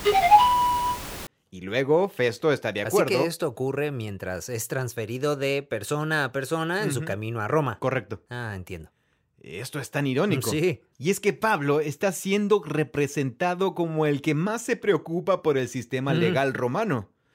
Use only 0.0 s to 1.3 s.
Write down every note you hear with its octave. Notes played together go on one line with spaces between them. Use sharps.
G#4
G5
F5
G#5
B5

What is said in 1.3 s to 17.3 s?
Y luego Festo está de Así acuerdo. que esto ocurre mientras es transferido de persona a persona en su camino a Roma. Correcto. Ah, entiendo. Esto es tan irónico. Sí. Y es que Pablo está siendo representado como el que más se preocupa por el sistema Mm. legal romano.